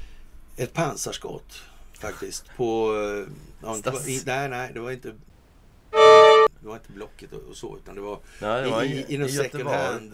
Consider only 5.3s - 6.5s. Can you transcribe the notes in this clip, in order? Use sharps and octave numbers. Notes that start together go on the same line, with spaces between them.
A4 D5 D#5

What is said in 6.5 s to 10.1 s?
det var inte Blocket och, och så utan det var, ja, det var i, i, i någon second hand.